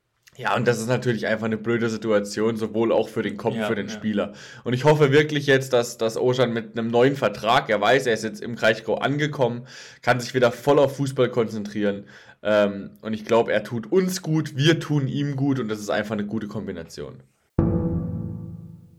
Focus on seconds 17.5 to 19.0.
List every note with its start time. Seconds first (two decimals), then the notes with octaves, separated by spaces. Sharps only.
17.59 F#1 F2 A2 E3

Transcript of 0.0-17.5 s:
Ja, und das ist natürlich einfach eine blöde Situation, sowohl auch für den Kopf, ja, für den ja. Spieler. Und ich hoffe wirklich jetzt, dass, dass Ojan mit einem neuen Vertrag, er weiß, er ist jetzt im Kraichgau angekommen, kann sich wieder voll auf Fußball konzentrieren. Ähm, und ich glaube, er tut uns gut, wir tun ihm gut und das ist einfach eine gute Kombination.